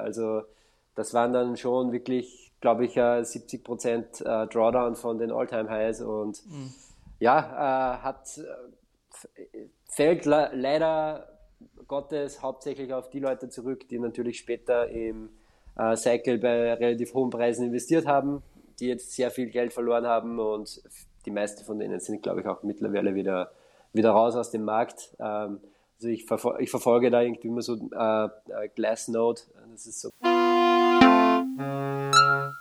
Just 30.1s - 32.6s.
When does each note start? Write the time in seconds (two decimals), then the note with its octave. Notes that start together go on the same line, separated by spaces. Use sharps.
30.23 B3 F4
31.01 A3 C4 F4
31.58 C#3
32.13 E6 F6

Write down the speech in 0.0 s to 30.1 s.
Also das waren dann schon wirklich, glaube ich, 70 Prozent äh, Drawdown von den All-Time-Highs und mhm. ja, hat fällt leider Gottes hauptsächlich auf die Leute zurück, die natürlich später im Cycle bei relativ hohen Preisen investiert haben, die jetzt sehr viel Geld verloren haben und die meisten von denen sind, glaube ich, auch mittlerweile wieder, wieder raus aus dem Markt. Ähm, also ich, verfol ich, verfolge da irgendwie immer so äh, äh Glassnode, das ist so